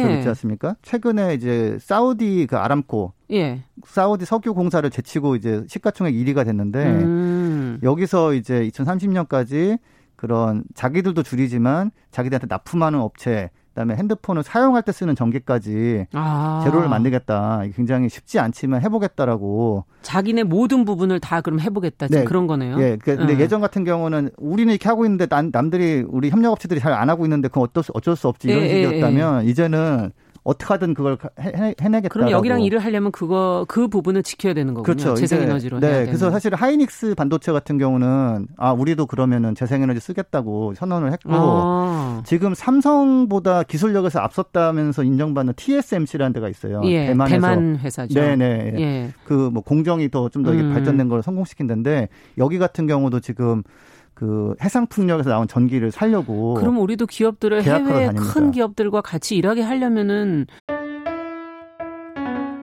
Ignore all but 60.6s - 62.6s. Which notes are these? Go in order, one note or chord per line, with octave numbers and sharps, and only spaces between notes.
D4
E4
E4
C#4
B3
C#4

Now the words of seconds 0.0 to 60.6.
기업 있지 않습니까? 최근에 이제 사우디 그 아람코 예. 사우디 석유 공사를 제치고 이제 시가총액 1위가 됐는데 음. 여기서 이제 2030년까지 그런 자기들도 줄이지만 자기들한테 납품하는 업체 그다음에 핸드폰을 사용할 때 쓰는 전기까지 아. 제로를 만들겠다. 굉장히 쉽지 않지만 해보겠다라고. 자기네 모든 부분을 다 그럼 해보겠다. 네. 그런 거네요. 예. 그, 근데 음. 예전 같은 경우는 우리는 이렇게 하고 있는데 남, 남들이 우리 협력업체들이 잘 안 하고 있는데 그건 어쩔 수, 어쩔 수 없지 이런 예, 예 식이었다면 예, 예. 이제는 어떻게든 그걸 해, 내겠다 그럼 여기랑 일을 하려면 그거 그 부분을 지켜야 되는 거군요. 그렇죠. 재생에너지로. 네. 그래서 사실 하이닉스 반도체 같은 경우는 아 우리도 그러면은 재생에너지 쓰겠다고 선언을 했고 아. 지금 삼성보다 기술력에서 앞섰다면서 인정받는 TSMC라는 데가 있어요. 예, 대만에서. 대만 회사죠. 네네. 예. 그뭐 공정이 더 좀더 음. 발전된 걸 성공시킨 데인데 여기 같은 경우도 지금 그 해상 풍력에서 나온 전기를 살려고 그럼 우리도 기업들을 해외 큰 기업들과 같이 일하게 하려면은